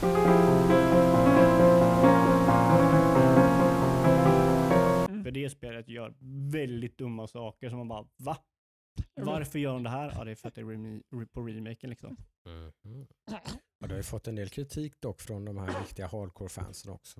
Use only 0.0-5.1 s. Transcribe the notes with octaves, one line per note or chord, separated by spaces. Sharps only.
F3 G4
G#4
F3 E4 G4
C3
F3 C4 E4
F3 C4
A#2 C4
C#4
F3 C4 E4
F3
A#2
C4
F3 A#3 C#4
F3 C4
A#2 A#3
E3 C4
C#4
E3 C4
C3
F3 A#3 C#4
F3 C4
C3
E3 C4 E4
F4
E3 E4 G4
C3
F3 A#4 C#5
C#5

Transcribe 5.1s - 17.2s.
Mm. För det spelet gör väldigt dumma saker som man bara va? Varför gör de det här? Ja, det är för att det är på remaken liksom. Mm. Ja, det har ju fått en del kritik dock från de här riktiga hardcore-fansen också.